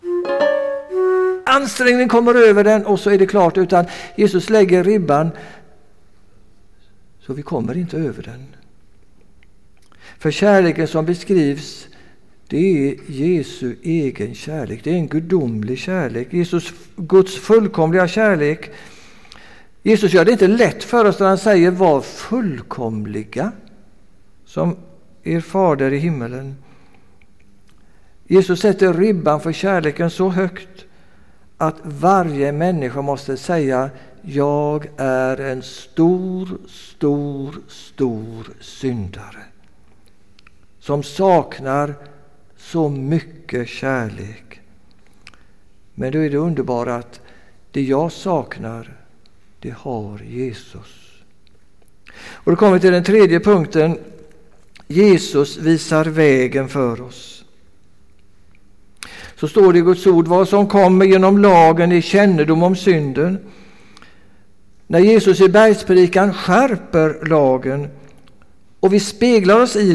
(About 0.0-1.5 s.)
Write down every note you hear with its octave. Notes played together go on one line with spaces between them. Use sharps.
F4
F4 G#4 C#5
D4 D5 A#5
F#4